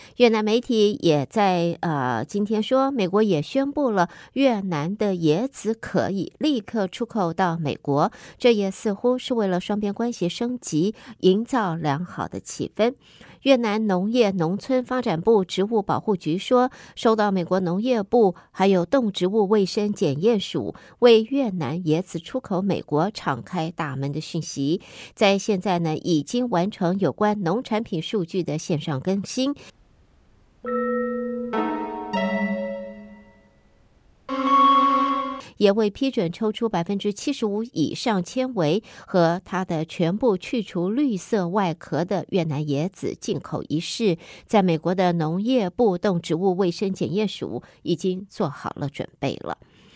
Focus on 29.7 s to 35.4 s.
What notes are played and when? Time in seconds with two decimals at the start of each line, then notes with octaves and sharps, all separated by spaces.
30.65 A#3 B4 E6 A#6
31.53 A3 D#4 G#4 F#5 A#5
32.13 G3 G#3 C#5 E5 A#5 B6
34.29 C4 C#4
34.47 C#6